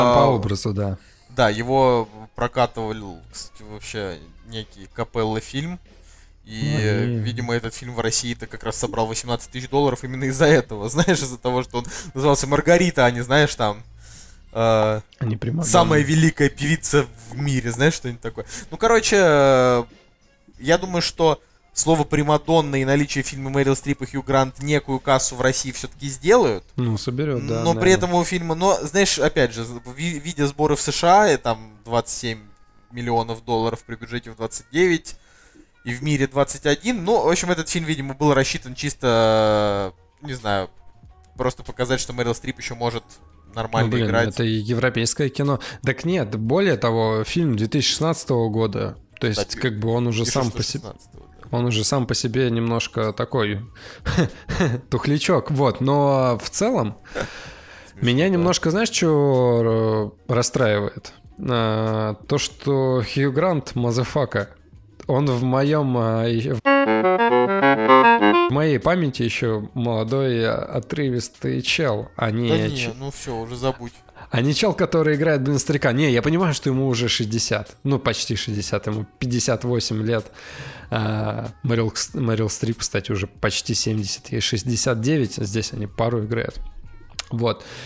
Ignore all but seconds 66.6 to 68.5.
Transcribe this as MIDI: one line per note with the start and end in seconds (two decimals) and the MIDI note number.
66.66 66.81 61
66.86 66.98 45
67.03 67.15 54
67.18 67.29 58
67.29 67.46 47
67.47 67.60 55
67.62 67.73 49
67.75 67.86 45
67.88 67.98 48
68.03 68.15 58
68.20 68.32 44
68.32 68.47 65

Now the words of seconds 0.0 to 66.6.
там по образу, да. Да, его прокатывал, кстати, вообще некий Капелла фильм. И, Ну, э, и- видимо, этот фильм в России-то как раз собрал 18 тысяч долларов именно из-за этого. Знаешь, из-за того, что он назывался Маргарита, а не, знаешь, там... э, самая великая певица в мире, знаешь, что-нибудь такое. Ну, короче, э, я думаю, что слово Примадонна и наличие фильма Мэрил Стрип и Хью Грант некую кассу в России все-таки сделают. Ну, соберет, да. но при наверное. этом у фильма, но, знаешь, опять же, ви- видя сборы в США, и там 27 миллионов долларов при бюджете в 29, и в мире 21, ну, в общем, этот фильм, видимо, был рассчитан чисто, э, не знаю, просто показать, что Мэрил Стрип еще может нормально Ну, блин, играть. это европейское кино. Так нет, более того, фильм 2016 года. То есть, Кстати, как бы он уже сам по себе... 16-го, да. Он уже сам по себе немножко такой тухлячок. Вот, но в целом меня немножко, знаешь, что расстраивает? А, То, что Хью Грант, motherfucker, он в моем, а, в